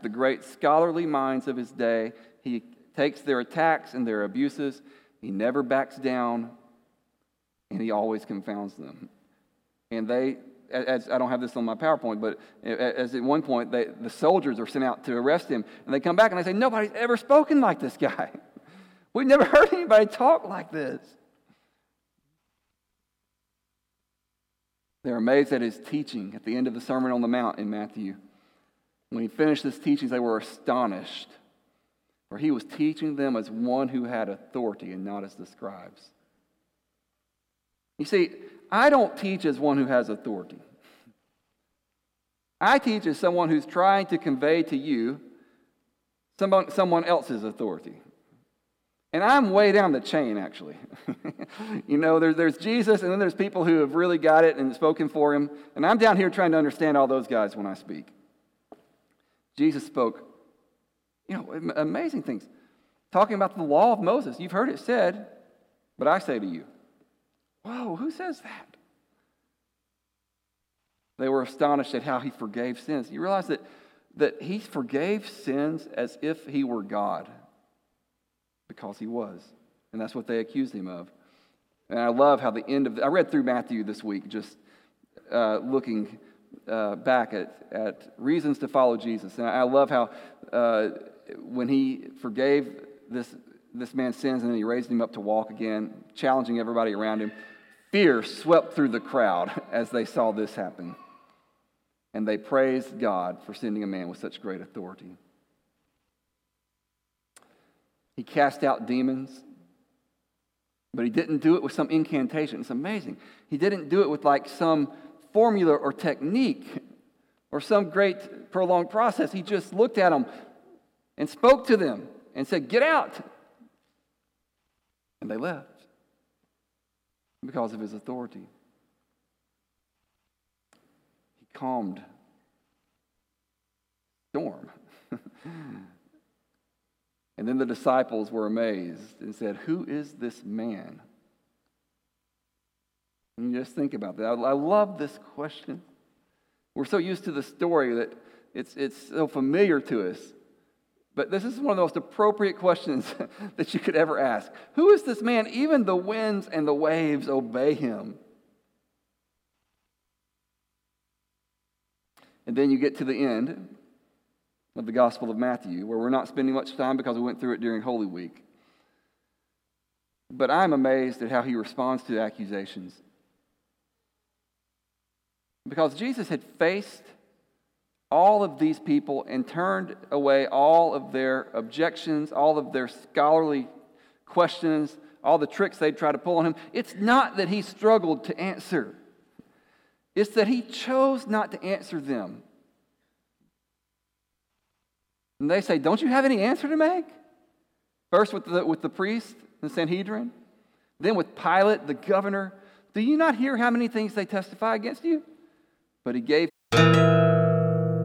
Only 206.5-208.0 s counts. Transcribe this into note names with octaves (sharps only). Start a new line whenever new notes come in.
A#2 E3
E5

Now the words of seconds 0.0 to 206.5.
the great scholarly minds of his day. He takes their attacks and their abuses, he never backs down, and he always confounds them. And they, as I don't have this on my PowerPoint, but as at one point, they, the soldiers are sent out to arrest him, and they come back and they say, Nobody's ever spoken like this guy. We've never heard anybody talk like this. They're amazed at his teaching at the end of the Sermon on the Mount in Matthew. When he finished his teachings, they were astonished, for he was teaching them as one who had authority and not as the scribes. You see, I don't teach as one who has authority. I teach as someone who's trying to convey to you someone, someone else's authority. And I'm way down the chain, actually. you know, there's, there's Jesus, and then there's people who have really got it and spoken for him. And I'm down here trying to understand all those guys when I speak. Jesus spoke, you know, amazing things. Talking about the law of Moses. You've heard it said, but I say to you, whoa, who says that? They were astonished at how he forgave sins. You realize that, that he forgave sins as if he were God because he was. And that's what they accused him of. And I love how the end of the, I read through Matthew this week, just uh, looking uh, back at, at reasons to follow Jesus. And I love how uh, when he forgave this, this man sins and then he raised him up to walk again, challenging everybody around him, fear swept through the crowd as they saw this happen. And they praised God for sending a man with such great authority. He cast out demons, but he didn't do it with some incantation. It's amazing. He didn't do it with like some formula or technique or some great prolonged process. He just looked at them and spoke to them and said, Get out. And they left because of his authority. He calmed storm. And then the disciples were amazed and said, Who is this man? And just think about that. I love this question. We're so used to the story that it's, it's so familiar to us. But this is one of the most appropriate questions that you could ever ask. Who is this man? Even the winds and the waves obey him. And then you get to the end, of the Gospel of Matthew, where we're not spending much time because we went through it during Holy Week. But I'm amazed at how he responds to accusations. Because Jesus had faced all of these people and turned away all of their objections, all of their scholarly questions, all the tricks they'd try to pull on him. It's not that he struggled to answer, it's that he chose not to answer them. And they say, Don't you have any answer to make? First with the, with the priest, the Sanhedrin, then with Pilate, the governor. Do you not hear how many things they testify against you? But he gave